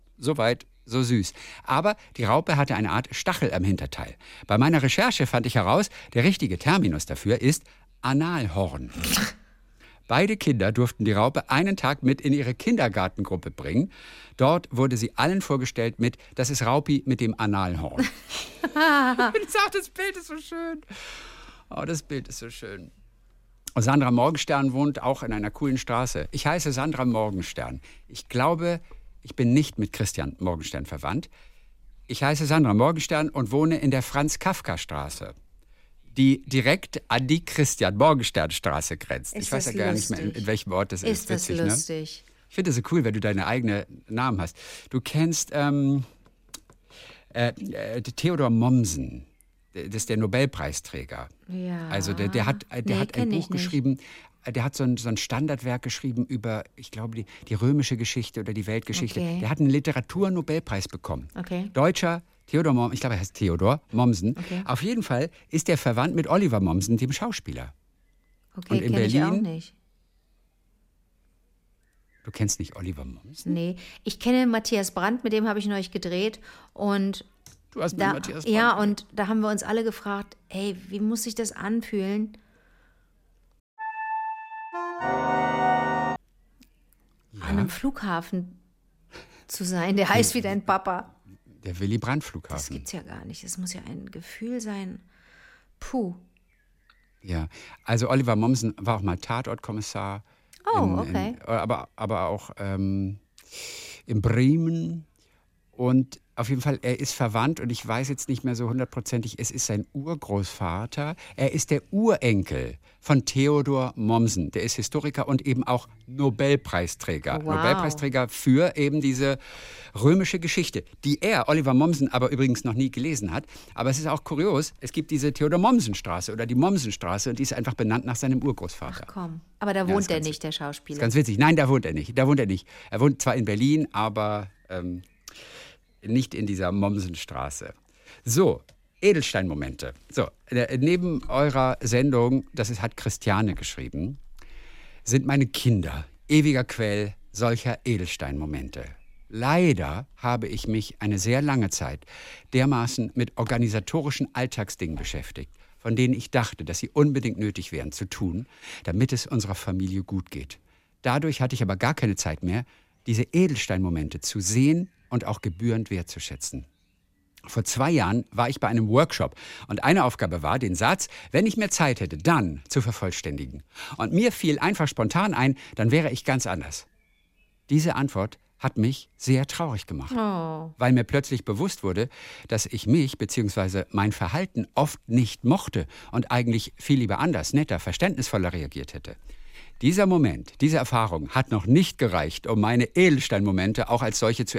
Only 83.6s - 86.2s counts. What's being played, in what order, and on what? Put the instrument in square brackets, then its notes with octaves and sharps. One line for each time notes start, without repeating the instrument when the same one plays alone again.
[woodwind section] A5
[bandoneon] F4
[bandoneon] D#2 C3 A#5 [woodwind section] B4 D#5 F#5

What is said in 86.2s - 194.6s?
an einem Flughafen zu sein, der heißt wie dein Papa. Der Willy Brandt Das Flughafen. gibt's ja gar nicht. Das muss ja ein Gefühl sein. Puh. Ja, also Oliver Mommsen war auch mal Tatortkommissar. Oh, in, okay. In, aber, aber auch ähm, in Bremen. Und auf jeden Fall, er ist verwandt und ich weiß jetzt nicht mehr so hundertprozentig, es ist sein Urgroßvater. Er ist der Urenkel von Theodor Mommsen. Der ist Historiker und eben auch Nobelpreisträger. Wow. Nobelpreisträger für eben diese römische Geschichte, die er, Oliver Mommsen, aber übrigens noch nie gelesen hat. Aber es ist auch kurios, es gibt diese Theodor Mommsen-Straße oder die Mommsen-Straße und die ist einfach benannt nach seinem Urgroßvater. Komm. Aber da Ja, wohnt ist er nicht, der Schauspieler. Ganz witzig. Nein, da wohnt er nicht. Da wohnt er nicht. Er wohnt zwar in Berlin, aber ähm, nicht in dieser Mommsenstraße. So, Edelstein-Momente. So, äh, neben eurer Sendung, das ist, hat Christiane geschrieben, sind meine Kinder ewiger Quell solcher Edelsteinmomente. Leider habe ich mich eine sehr lange Zeit dermaßen mit organisatorischen Alltagsdingen beschäftigt, von denen ich dachte, dass sie unbedingt nötig wären zu tun, damit es unserer Familie gut geht. Dadurch hatte ich aber gar keine Zeit mehr, diese Edelsteinmomente zu sehen und auch gebührend wertzuschätzen. Vor zwei Jahren war ich bei einem Workshop und eine Aufgabe war, den Satz, wenn ich mehr Zeit hätte, dann zu vervollständigen. Und mir fiel einfach spontan ein, dann wäre ich ganz anders. Diese Antwort hat mich sehr traurig gemacht, oh. weil mir plötzlich bewusst wurde, dass ich mich bzw. mein Verhalten oft nicht mochte und eigentlich viel lieber anders, netter, verständnisvoller reagiert hätte. Dieser Moment, diese Erfahrung hat noch nicht gereicht, um meine Edelsteinmomente auch als solche zu